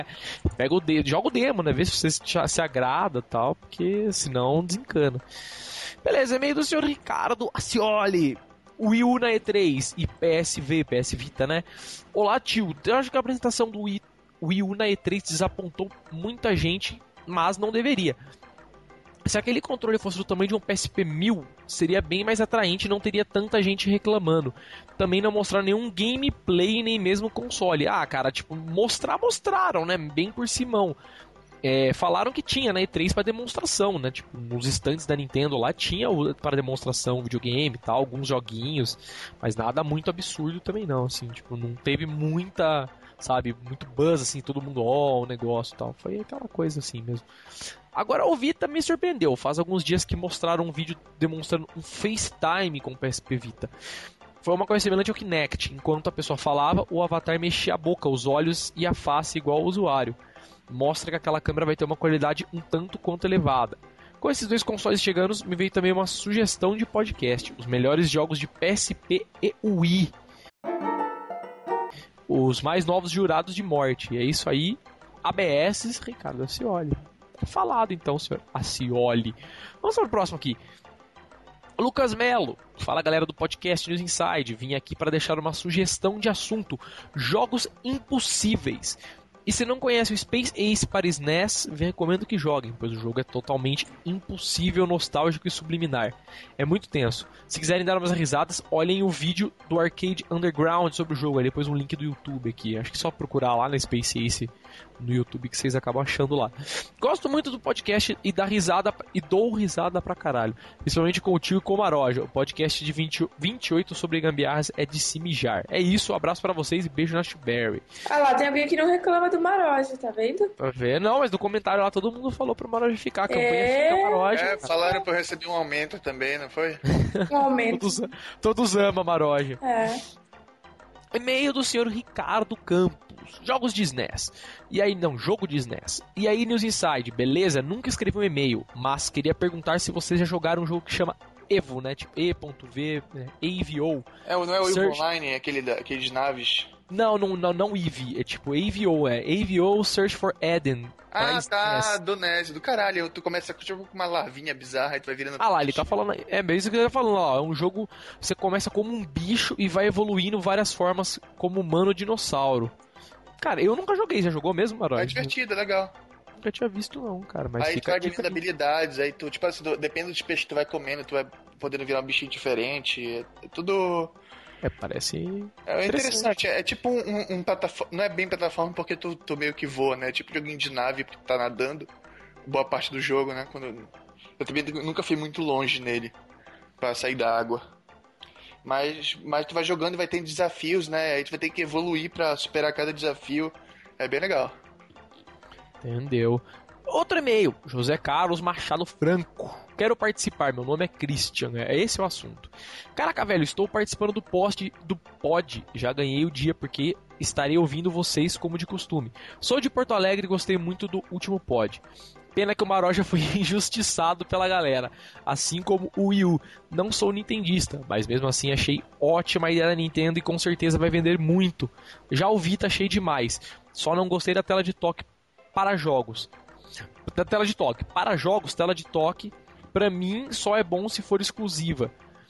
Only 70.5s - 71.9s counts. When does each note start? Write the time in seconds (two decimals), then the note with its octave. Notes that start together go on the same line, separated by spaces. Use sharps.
70.64 C#4 E4 F4 A4
70.81 D4 E4 A4 A#4
70.98 A4 B4 A5
71.30 F5
71.43 B4
71.67 E4 F#4 G4 A#4